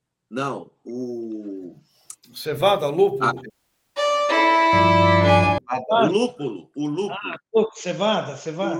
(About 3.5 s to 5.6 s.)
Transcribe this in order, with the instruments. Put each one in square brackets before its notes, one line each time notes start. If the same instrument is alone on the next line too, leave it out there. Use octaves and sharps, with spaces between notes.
[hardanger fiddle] D5
E4 A4
[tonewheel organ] G2 F3 D5
[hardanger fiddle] D4 G#5